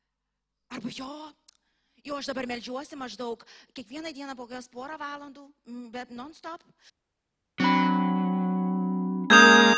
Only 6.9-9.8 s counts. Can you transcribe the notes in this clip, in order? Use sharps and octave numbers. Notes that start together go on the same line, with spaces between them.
F#3 C4 D4 B5
G#3 A#3 C#4 A#4 D#6 E6 G6 G#6